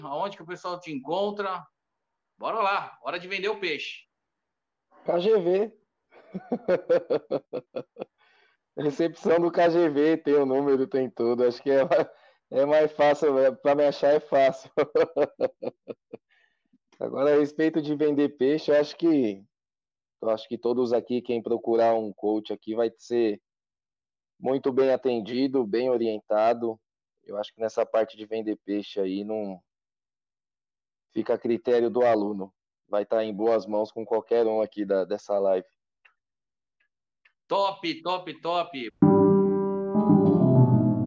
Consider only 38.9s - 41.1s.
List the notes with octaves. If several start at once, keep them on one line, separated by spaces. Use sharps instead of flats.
G3
G#3
G3
F3
C3
B2
G#2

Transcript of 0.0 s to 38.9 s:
Aonde que o pessoal te encontra? Bora lá, hora de vender o peixe. KGV. Recepção do KGV tem o número, tem tudo. Acho que é, é mais fácil, é, para me achar é fácil. Agora, a respeito de vender peixe, eu acho que eu acho que todos aqui, quem procurar um coach aqui, vai ser muito bem atendido, bem orientado. Eu acho que nessa parte de vender peixe aí não fica a critério do aluno. Vai estar em boas mãos com qualquer um aqui da, dessa live. Top, top, top.